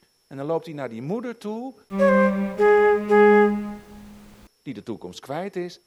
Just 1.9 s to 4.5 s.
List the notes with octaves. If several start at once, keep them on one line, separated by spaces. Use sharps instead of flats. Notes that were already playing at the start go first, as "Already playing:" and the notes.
Already playing: G3
C#5
C5
G#3 G#4
G#4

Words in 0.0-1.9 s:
En dan loopt hij naar die moeder toe,